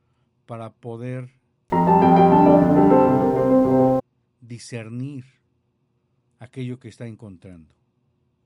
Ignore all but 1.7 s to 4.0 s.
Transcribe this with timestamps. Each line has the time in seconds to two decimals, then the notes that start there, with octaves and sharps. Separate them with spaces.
1.72 F2 A#5
1.87 G3 A5
2.01 F2 G5
2.16 G3 G5
2.32 D3 A5
2.46 F2 D5
2.62 D3
2.76 G3 A4
2.90 C4 A4
3.06 C3
3.20 C3 A#4
3.36 C4
3.50 C4 C5
3.64 C3
3.70 C5
3.79 C4